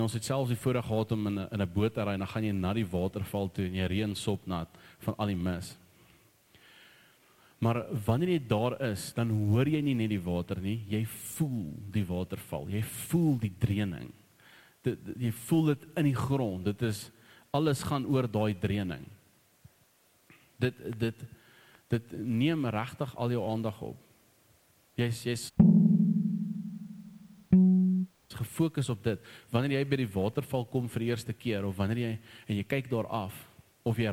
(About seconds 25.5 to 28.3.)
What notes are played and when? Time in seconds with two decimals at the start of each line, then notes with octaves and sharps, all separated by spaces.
25.59 E3 F#3 G#3 A3
27.52 F#3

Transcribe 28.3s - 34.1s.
gefokus op dit. Wanneer jy by die waterval kom vir die eerste keer of wanneer jy en jy kyk daar af of jy